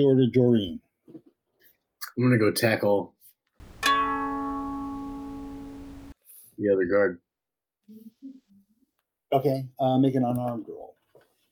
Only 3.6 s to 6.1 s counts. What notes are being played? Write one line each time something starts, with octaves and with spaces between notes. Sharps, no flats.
A3 C#4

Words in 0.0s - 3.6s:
the order, Doreen. I'm gonna go tackle